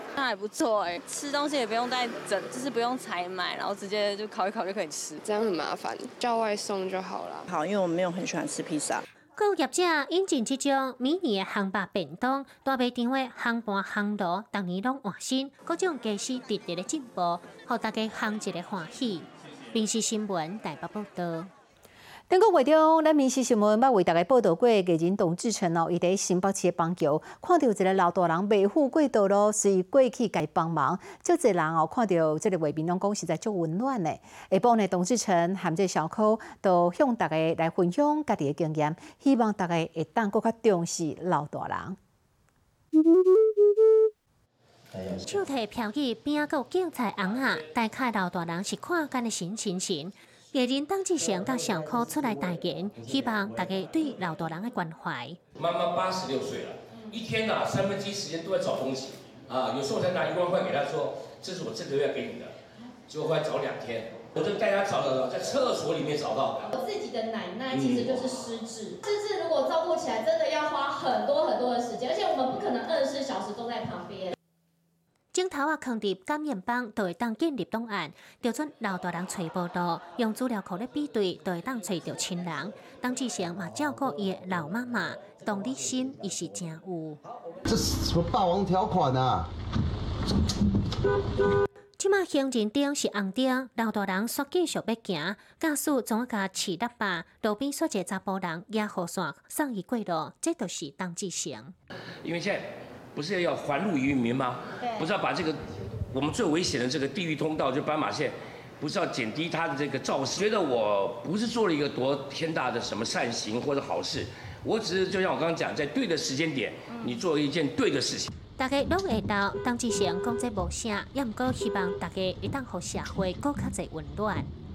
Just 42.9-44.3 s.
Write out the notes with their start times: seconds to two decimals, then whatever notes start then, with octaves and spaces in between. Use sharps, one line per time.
42.93 D#4
43.04 E4
43.14 F#4
43.25 F#4
43.35 A4
43.56 G#4
43.77 A4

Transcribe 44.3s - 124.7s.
手提票据边个警察红啊，大概老大人是看干的神情形。艺人当志成甲小柯出来代言，希望大家对老大人的关怀。妈妈八十六岁了，一天呐三分之一时间都在找东西啊，有时候才拿一万块给他说，这是我这个月给你的，结果后来找两天，我就带他找找找，在厕所里面找到的。我自己的奶奶其实就是失智，失智如果照顾起来，真的要花很多很多的时间，而且我们不可能二十四小时都在旁边。镜头啊，放伫感染帮都会当建立档案，调出老大人找报道，用资料库咧比对，都会当找到亲人。当志成嘛照顾伊的老妈妈，同理心伊是真有。这是什么霸王条款啊？即马行人灯是红灯，老大人煞继续要行，驾驶总甲饲喇叭，路边煞一个查甫人压雨伞送伊过路，这都是当志成。因为现在。不是要还路于民吗？不是要把这个我们最危险的这个地狱通道，就斑马线，不是要减低它的这个肇事？觉得我不是做了一个多天大的什么善行或者好事，我只是就像我刚刚讲，在对的时间点，你做了一件对的事情。大家拢会到当志成讲这无声，也毋过希望大家一旦互社会更较侪温暖。